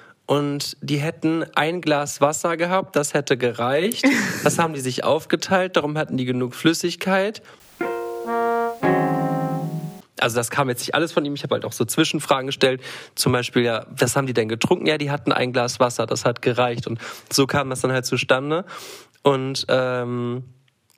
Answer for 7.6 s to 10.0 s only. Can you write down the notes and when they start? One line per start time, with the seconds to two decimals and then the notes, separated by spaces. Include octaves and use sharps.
7.81 F4 A#4 C5
8.26 A#3
8.83 D#3 E3 F#3 G#3 C4 C#4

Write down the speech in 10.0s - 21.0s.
Also das kam jetzt nicht alles von ihm. Ich habe halt auch so Zwischenfragen gestellt. Zum Beispiel, ja, was haben die denn getrunken? Ja, die hatten ein Glas Wasser, das hat gereicht. Und so kam das dann halt zustande. Und ähm,